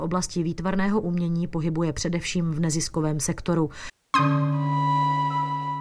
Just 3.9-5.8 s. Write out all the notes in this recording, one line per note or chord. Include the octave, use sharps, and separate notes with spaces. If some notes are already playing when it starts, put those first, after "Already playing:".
D3 C#4 C6 D#6 G6
B5
E6